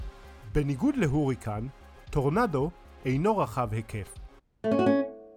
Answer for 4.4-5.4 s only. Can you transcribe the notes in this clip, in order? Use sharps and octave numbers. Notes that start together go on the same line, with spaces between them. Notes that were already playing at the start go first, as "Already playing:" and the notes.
A3
C#4
F#4
C#4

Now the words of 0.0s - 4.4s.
בניגוד להוריקן, טורנדו אינו רחב היקף,